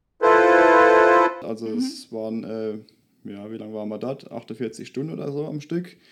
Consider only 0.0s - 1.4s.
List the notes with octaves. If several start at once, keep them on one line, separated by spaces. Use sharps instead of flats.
E4 F4 A4 B4 C5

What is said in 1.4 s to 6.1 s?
Also es waren, äh, ja, wie lange waren wir dort? 48 Stunden oder so am Stück.